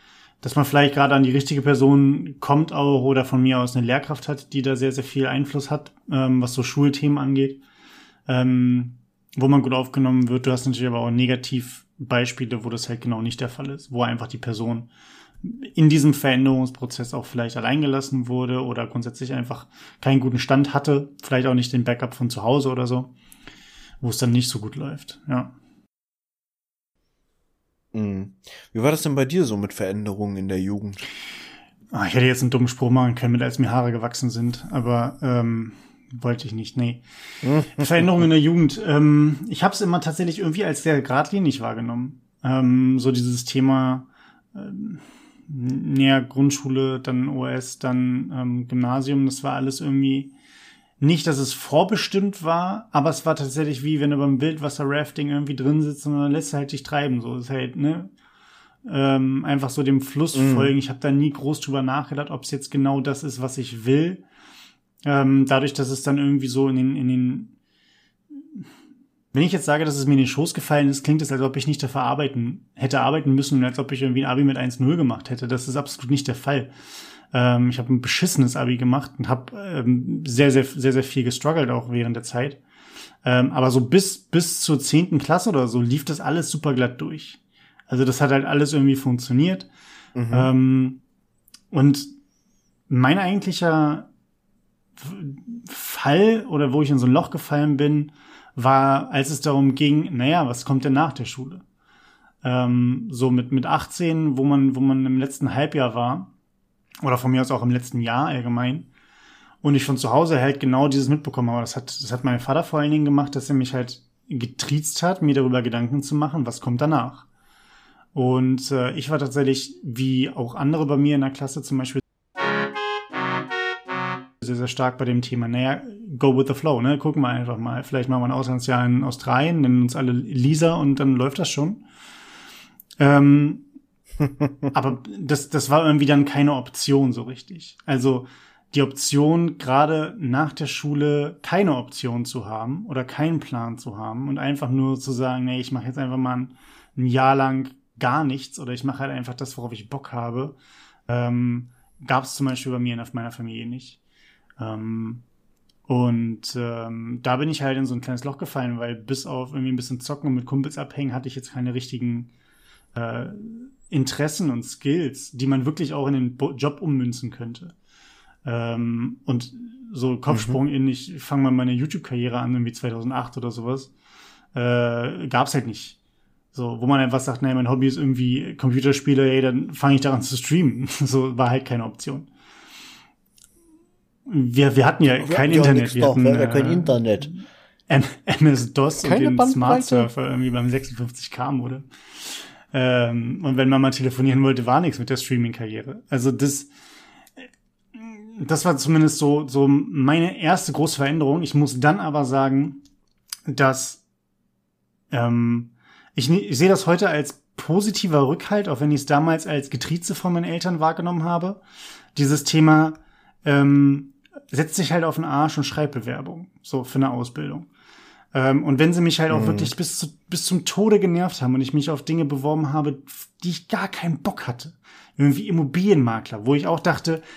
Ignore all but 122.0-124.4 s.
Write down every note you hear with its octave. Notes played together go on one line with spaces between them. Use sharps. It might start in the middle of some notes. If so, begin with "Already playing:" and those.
C#3 F3 G#3 F#4 A#4
G#4 C5
C3 D#3 F#3
F#4 A#4
C3 F#3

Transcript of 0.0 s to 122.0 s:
dass man vielleicht gerade an die richtige Person kommt auch oder von mir aus eine Lehrkraft hat, die da sehr, sehr viel Einfluss hat, ähm, was so Schulthemen angeht. Ähm, wo man gut aufgenommen wird. Du hast natürlich aber auch Negativbeispiele, wo das halt genau nicht der Fall ist, wo einfach die Person in diesem Veränderungsprozess auch vielleicht alleingelassen wurde oder grundsätzlich einfach keinen guten Stand hatte, vielleicht auch nicht den Backup von zu Hause oder so, wo es dann nicht so gut läuft. Ja. Mhm. Wie war das denn bei dir so mit Veränderungen in der Jugend? Ah, Ich hätte jetzt einen dummen Spruch machen können, mit als mir Haare gewachsen sind, aber ähm, wollte ich nicht. Nee. Veränderungen in der Jugend. Ähm, ich habe es immer tatsächlich irgendwie als sehr geradlinig wahrgenommen. Ähm, so dieses Thema ähm, näher Grundschule, dann OS, dann ähm, Gymnasium. Das war alles irgendwie nicht, dass es vorbestimmt war, aber es war tatsächlich wie, wenn du beim Wildwasser-Rafting irgendwie drin sitzt und dann lässt du halt dich treiben. So ist halt, ne? Ähm, einfach so dem Fluss Mhm. folgen. Ich habe da nie groß drüber nachgedacht, ob es jetzt genau das ist, was ich will. Ähm, dadurch, dass es dann irgendwie so in den, in den wenn ich jetzt sage, dass es mir in den Schoß gefallen ist, klingt es, als ob ich nicht dafür arbeiten, hätte arbeiten müssen und als ob ich irgendwie ein Abi mit 1-0 gemacht hätte. Das ist absolut nicht der Fall. Ähm, ich habe ein beschissenes Abi gemacht und habe ähm, sehr, sehr, sehr, sehr viel gestruggelt auch während der Zeit. Ähm, aber so bis, bis zur zehnten Klasse oder so lief das alles super glatt durch. Also das hat halt alles irgendwie funktioniert. Mhm. Ähm, und mein eigentlicher Fall oder wo ich in so ein Loch gefallen bin, war, als es darum ging, naja, was kommt denn nach der Schule? Ähm, so mit, mit 18, wo man, wo man im letzten Halbjahr war, oder von mir aus auch im letzten Jahr allgemein, und ich von zu Hause halt genau dieses mitbekommen habe. Das hat, das hat mein Vater vor allen Dingen gemacht, dass er mich halt getriezt hat, mir darüber Gedanken zu machen, was kommt danach. Und äh, ich war tatsächlich, wie auch andere bei mir in der Klasse zum Beispiel,